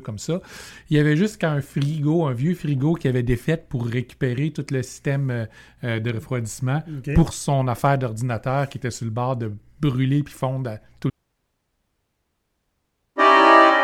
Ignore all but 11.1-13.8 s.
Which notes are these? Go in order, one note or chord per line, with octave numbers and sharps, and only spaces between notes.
C#4 D#4 E4 G4 D5 D#5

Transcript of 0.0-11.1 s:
comme ça. Il y avait juste qu'un frigo, un vieux frigo qui avait défait pour récupérer tout le système euh, euh, de refroidissement pour son affaire d'ordinateur qui était sur le bord de brûler puis fondre à- tout